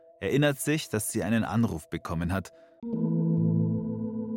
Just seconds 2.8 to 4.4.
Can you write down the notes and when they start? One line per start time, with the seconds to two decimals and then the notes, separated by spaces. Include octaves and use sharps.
2.83 A#3
2.93 E3 A3 B3
3.37 A2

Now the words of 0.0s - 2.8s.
erinnert sich, dass sie einen Anruf bekommen hat